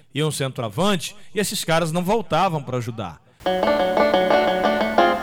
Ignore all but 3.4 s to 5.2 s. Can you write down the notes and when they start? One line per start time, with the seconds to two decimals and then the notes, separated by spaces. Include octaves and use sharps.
3.46 F#3
3.63 A3 D4
3.79 F#3
3.97 A3 D4
4.14 F#3
4.30 A3 D4 F#4
4.47 F#3
4.64 A3 D4 F#4
4.81 A3
4.98 C4 F4 G#4